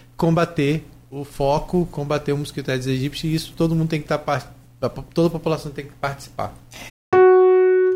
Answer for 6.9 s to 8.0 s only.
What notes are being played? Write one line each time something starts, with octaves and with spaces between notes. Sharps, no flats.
F#4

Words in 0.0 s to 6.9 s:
combater o foco, combater o mosquito Aedes aegypti, e isso todo mundo tem que estar. Tá, toda a população tem que participar.